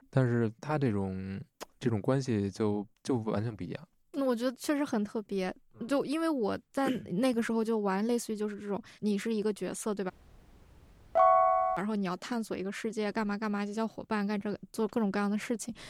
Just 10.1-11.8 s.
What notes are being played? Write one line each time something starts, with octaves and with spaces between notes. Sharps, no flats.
E5 F#5 C#6